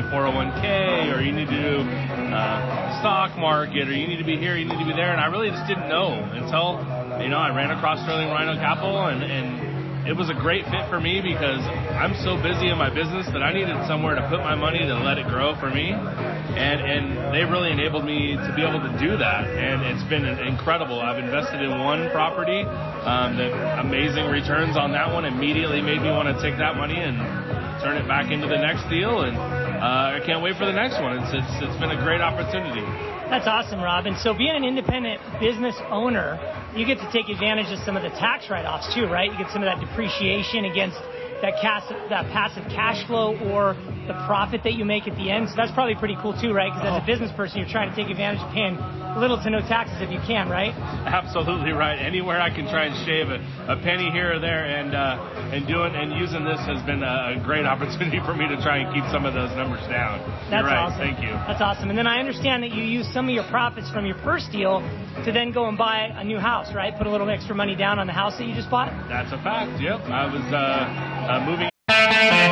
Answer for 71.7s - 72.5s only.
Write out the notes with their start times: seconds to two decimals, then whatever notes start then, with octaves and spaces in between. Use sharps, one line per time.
71.89 A3
72.11 A3
72.31 F3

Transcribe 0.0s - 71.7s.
401k, or you need to do uh, stock market, or you need to be here, you need to be there. And I really just didn't know until you know I ran across Sterling Rhino Capital, and and it was a great fit for me because I'm so busy in my business that I needed somewhere to put my money to let it grow for me. And, and they really enabled me to be able to do that. And it's been incredible. I've invested in one property, um, the amazing returns on that one immediately made me want to take that money and turn it back into the next deal. And uh, I can't wait for the next one. It's, it's, it's been a great opportunity. That's awesome, Rob. And so being an independent business owner, you get to take advantage of some of the tax write-offs too, right? You get some of that depreciation against that, cash, that passive cash flow or the profit that you make at the end. So that's probably pretty cool too, right? Because as a oh. business person, you're trying to take advantage of paying little to no taxes if you can, right? Absolutely right. Anywhere I can try and shave a, a penny here or there, and uh, and doing and using this has been a, great opportunity for me to try and keep some of those numbers down. That's you're right. awesome. Thank you. That's awesome. And then I understand that you use some of your profits from your first deal to then go and buy a new house, right? Put a little extra money down on the house that you just bought. That's a fact. Yep. I was uh, uh, moving